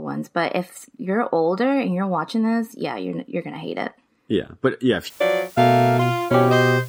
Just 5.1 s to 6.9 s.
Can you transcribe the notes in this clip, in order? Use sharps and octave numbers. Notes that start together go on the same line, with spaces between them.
F3 F#3 D5
B2 A3 A#3 F5
F4
B2 E3 C4 C#4 G4
C5 D#5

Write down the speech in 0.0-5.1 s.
ones. But if you're older and you're watching this, yeah, you're you're gonna hate it. Yeah, but yeah, if